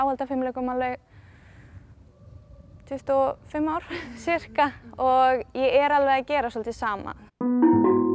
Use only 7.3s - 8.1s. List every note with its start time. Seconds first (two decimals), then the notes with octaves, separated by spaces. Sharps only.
7.41 B3
7.62 E4
7.73 G#2
7.84 F#4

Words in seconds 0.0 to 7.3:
áhaldafimleikum alveg 25 ár cirka og ég er alveg að gera svolítið sama.